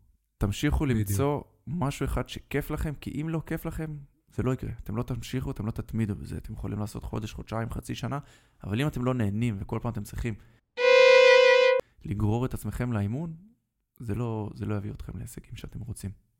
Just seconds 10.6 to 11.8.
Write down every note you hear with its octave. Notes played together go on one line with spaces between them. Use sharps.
B4 C5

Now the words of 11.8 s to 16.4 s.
לגרור את עצמכם לאימון, זה לא, זה לא יביא אתכם להישגים שאתם רוצים.